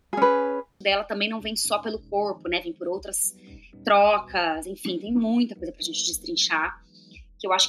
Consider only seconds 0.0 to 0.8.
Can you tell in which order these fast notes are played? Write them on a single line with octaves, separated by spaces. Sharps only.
G#4 C#4 B4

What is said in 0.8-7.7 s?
dela também não vem só pelo corpo, né? Vem por outras trocas, enfim, tem muita coisa pra gente destrinchar que eu acho